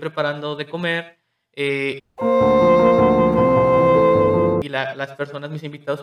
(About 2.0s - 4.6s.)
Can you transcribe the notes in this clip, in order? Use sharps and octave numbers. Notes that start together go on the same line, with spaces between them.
A#3 C5
D2
F3
A#3
D2
F3
C2 C5
C2
E3
A3
G1
F3